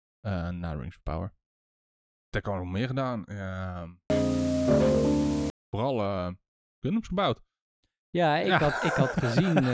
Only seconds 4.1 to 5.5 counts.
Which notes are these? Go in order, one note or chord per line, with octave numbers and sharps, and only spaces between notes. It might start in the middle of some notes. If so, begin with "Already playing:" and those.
Already playing: F2 D3 G#3 C4 D#5
D2 D3 G#3 C4 D5
C5
A#4
D4